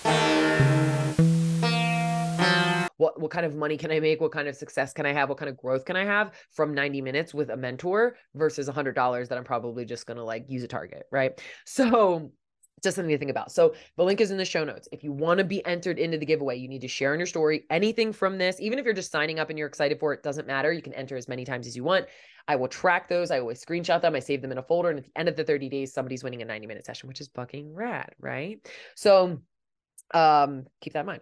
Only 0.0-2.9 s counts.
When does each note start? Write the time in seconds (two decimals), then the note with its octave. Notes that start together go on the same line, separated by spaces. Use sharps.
0.05 D#2 D#3 A3
0.60 C#3
1.19 E3
1.63 A#3
2.39 F3 F#3